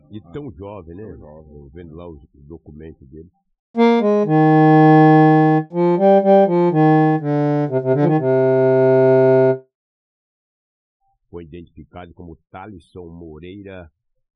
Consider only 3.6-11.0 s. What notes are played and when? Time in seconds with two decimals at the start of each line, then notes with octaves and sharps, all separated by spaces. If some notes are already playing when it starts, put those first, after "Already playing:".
3.77 A#3
4.01 G#3
4.25 D#3
5.73 F3
5.98 G3
6.22 G3
6.46 F3
6.71 D#3
7.20 D3
7.69 C3
7.81 C3
7.93 D3
8.02 F3
8.06 D#3
8.18 C3